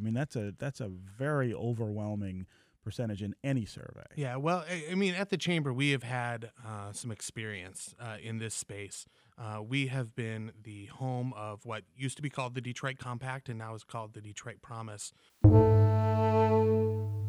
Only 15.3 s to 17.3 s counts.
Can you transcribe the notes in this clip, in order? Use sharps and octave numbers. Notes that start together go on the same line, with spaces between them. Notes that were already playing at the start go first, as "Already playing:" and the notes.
G#2 A3